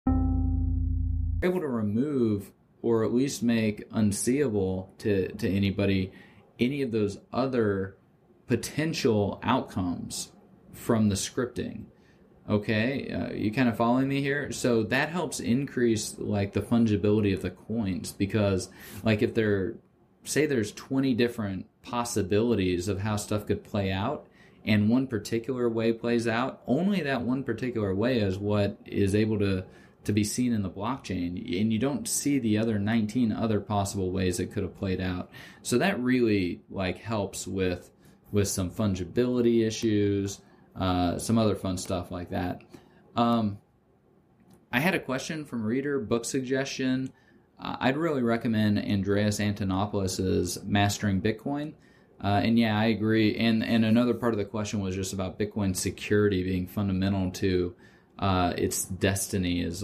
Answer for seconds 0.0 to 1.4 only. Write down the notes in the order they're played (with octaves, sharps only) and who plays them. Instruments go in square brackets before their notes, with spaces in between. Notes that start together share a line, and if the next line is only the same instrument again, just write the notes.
[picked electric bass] G#1 E2 C4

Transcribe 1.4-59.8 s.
able to remove or at least make unseeable to, to anybody any of those other potential outcomes from the scripting. Okay, uh, you kind of following me here? So that helps increase like the fungibility of the coins because like if there say there's 20 different possibilities of how stuff could play out and one particular way plays out, only that one particular way is what is able to to be seen in the blockchain and you don't see the other 19 other possible ways it could have played out. So that really like helps with with some fungibility issues uh, some other fun stuff like that. Um, i had a question from reader book suggestion. Uh, i'd really recommend andreas antonopoulos's mastering bitcoin. Uh, and yeah, I agree. And and another part of the question was just about Bitcoin security being fundamental to uh, its destiny is